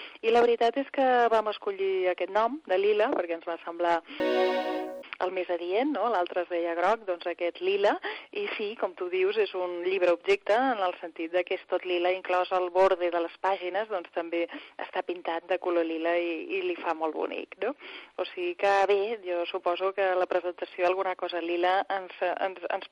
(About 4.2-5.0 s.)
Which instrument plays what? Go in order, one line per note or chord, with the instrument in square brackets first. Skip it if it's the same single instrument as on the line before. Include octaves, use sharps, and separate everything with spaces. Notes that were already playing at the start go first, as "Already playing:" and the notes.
Already playing: [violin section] B3 D#4 F#4 C#5